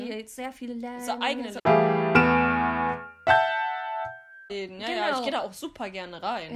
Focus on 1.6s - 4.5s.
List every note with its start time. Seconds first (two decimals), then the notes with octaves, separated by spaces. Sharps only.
1.65 E3 G3 A3 G4 G#4 F5
2.15 E2 A3 B3 F6 D7 E7
3.27 E5 F#5 A5 G6